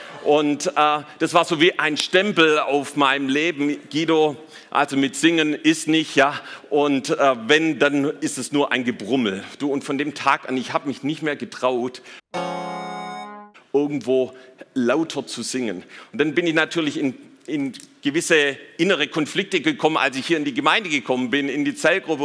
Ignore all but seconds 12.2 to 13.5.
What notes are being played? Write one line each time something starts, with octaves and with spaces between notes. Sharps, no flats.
F3 G#3 A3 C#4 F#5